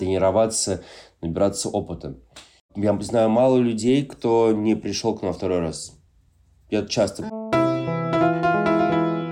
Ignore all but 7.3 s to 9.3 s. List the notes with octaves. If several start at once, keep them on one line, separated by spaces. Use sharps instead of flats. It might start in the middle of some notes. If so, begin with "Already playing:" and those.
Already playing: A3
C3 E4
E3
E4
E3 F4
F4
G#3
E4
F4
E3 E4